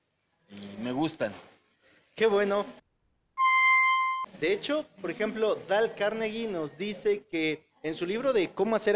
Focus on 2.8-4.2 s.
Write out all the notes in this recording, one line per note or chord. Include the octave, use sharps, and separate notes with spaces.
C6